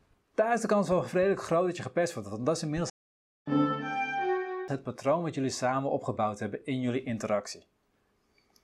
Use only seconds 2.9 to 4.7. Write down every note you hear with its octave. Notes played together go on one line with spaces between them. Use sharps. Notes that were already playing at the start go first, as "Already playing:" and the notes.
D3 A3 C4 A4
G5
F#4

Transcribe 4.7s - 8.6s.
het patroon wat jullie samen opgebouwd hebben in jullie interactie.